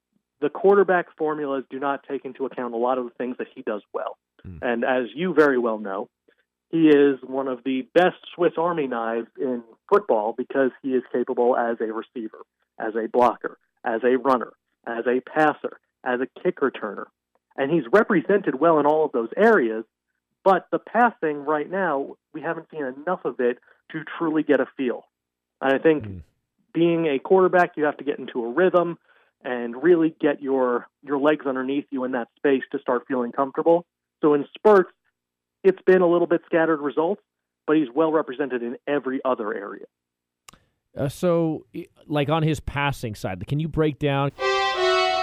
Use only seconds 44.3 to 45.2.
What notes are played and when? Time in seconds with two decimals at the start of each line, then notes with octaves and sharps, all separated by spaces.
44.41 G4 C5
44.78 F#4 E5